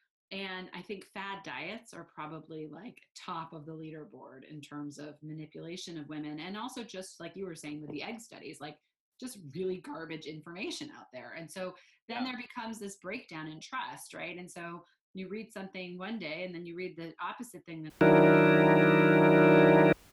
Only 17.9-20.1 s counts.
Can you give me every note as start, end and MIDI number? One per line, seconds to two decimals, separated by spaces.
18.01 19.92 51
18.01 19.92 54
18.01 19.92 62
18.01 19.92 64
18.01 19.92 70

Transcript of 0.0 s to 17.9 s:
and i think fad diets are probably like top of the leaderboard in terms of manipulation of women. And also just like you were saying with the egg studies like just really garbage information out there. And so then Yeah. there becomes this breakdown in trust right? And so you read something one day and then you read the opposite thing the